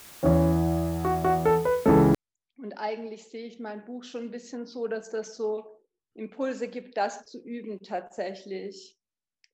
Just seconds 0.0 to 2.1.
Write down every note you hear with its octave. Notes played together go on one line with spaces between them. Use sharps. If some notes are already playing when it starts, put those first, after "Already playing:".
E2 E3 C#4
F#4
F#4
A4
B4
C#2 C#3 E3 A4